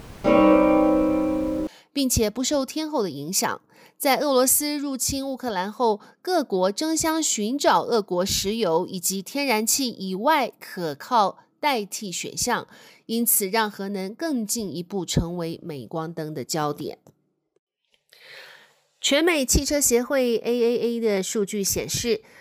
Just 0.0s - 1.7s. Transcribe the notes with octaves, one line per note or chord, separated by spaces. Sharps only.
G3 C4 D#4 B4 C#5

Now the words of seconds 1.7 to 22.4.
并且不受天候的影响。在俄罗斯入侵乌克兰后，各国争相寻找俄国石油以及天然气以外可靠代替选项，因此让核能更进一步成为镁光灯的焦点。全美汽车协会 AAA 的数据显示，